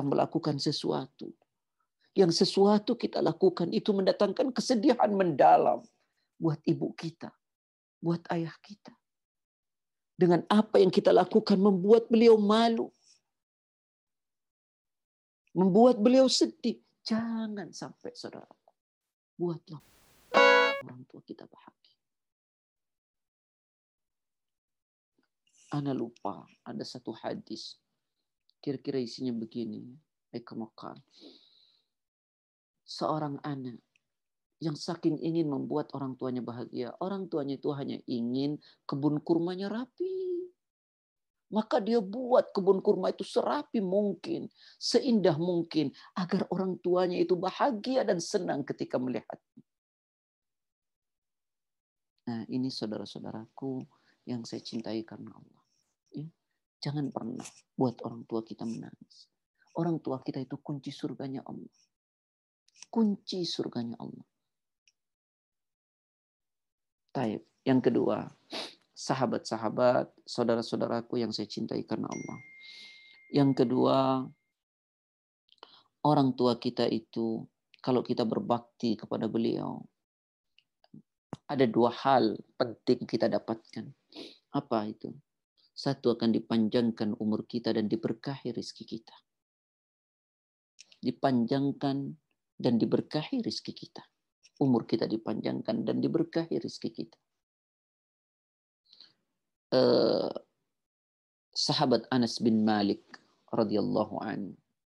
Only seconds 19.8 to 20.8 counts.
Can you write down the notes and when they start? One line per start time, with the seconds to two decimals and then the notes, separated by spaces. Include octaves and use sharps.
20.34 A3 C#4 B4 C#5